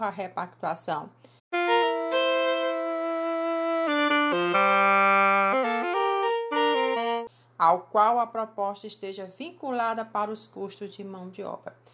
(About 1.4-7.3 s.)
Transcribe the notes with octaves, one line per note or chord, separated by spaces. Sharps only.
F4
A#4
E4
C5
D4 D5
D4
F3 C5
G3
C4
A#3 A4
F4
G4 A#4
A#4
D4 A#4
C4
A#3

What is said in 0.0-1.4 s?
a repactuação,